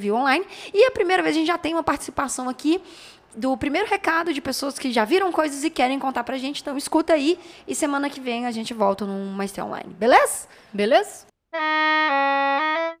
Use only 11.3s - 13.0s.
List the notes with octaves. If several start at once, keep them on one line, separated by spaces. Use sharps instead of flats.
E4
D#4
C#4
D#4
E4